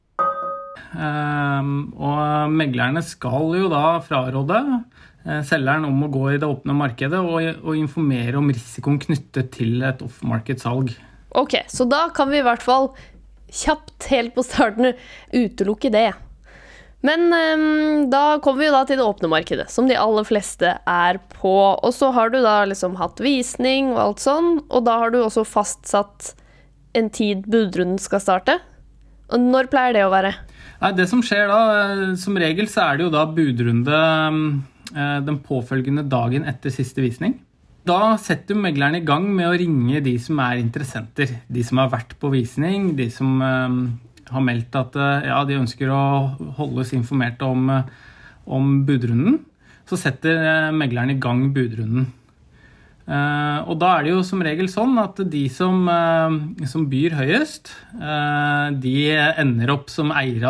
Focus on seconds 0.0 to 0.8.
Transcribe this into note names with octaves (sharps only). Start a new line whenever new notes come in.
C#5 D#6
C#5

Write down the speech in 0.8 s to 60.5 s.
Ehm, og meglerne skal jo da fraråde eh, selgeren om å gå i det åpne markedet og informere om risikoen knyttet til et off-market-salg. Ok, så da kan vi i hvert fall kjapt helt på starten utelukke det. Men um, da kommer vi jo da til det åpne markedet, som de aller fleste er på. Og så har du da liksom hatt visning og alt sånn, og da har du også fastsatt en tid budrunden skal starte. Og når pleier det å være? Det som skjer da, eh, som regel så er det jo da budrunde eh, den påfølgende dagen etter siste visning. Da setter megleren i gang med å ringe de som er interessenter. De som har vært på visning, de som uh, har meldt at uh, ja, de ønsker å holdes informert om, uh, om budrunden. Så setter megleren i gang budrunden. og da er det jo som regel sånn at de som, som byr høyest, de ender opp som eiere